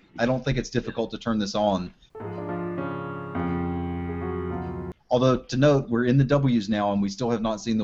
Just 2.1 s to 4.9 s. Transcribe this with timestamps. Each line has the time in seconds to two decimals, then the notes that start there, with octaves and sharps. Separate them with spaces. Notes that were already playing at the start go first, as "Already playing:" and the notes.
2.15 A4
2.20 G#2 F3 G#3 G#4
2.38 D4
2.48 F3 F4
2.77 C#3 C#4
3.35 F2 C#3 F3
4.09 G#4
4.21 F#3 F#4
4.49 C#2 B2 F3 F#3 F4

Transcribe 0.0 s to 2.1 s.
I don't think it's difficult to turn this on.